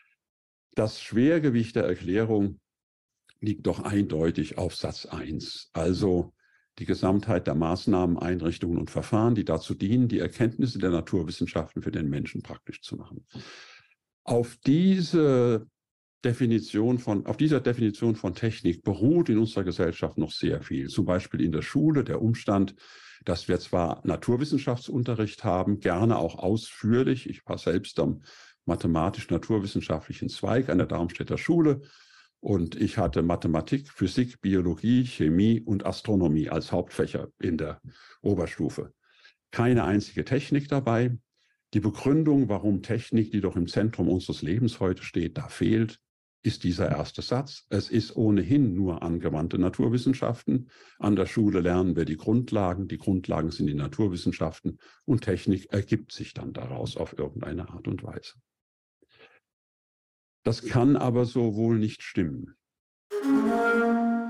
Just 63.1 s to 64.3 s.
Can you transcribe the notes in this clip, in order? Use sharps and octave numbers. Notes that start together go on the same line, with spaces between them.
G#4
C#4
A3
A#3